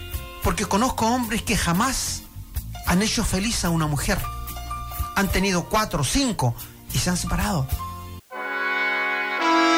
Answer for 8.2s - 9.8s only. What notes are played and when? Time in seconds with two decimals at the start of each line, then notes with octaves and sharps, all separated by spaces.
8.31 G#3 C#4 F#4 B4 F#5
9.38 A#3 C#4 E4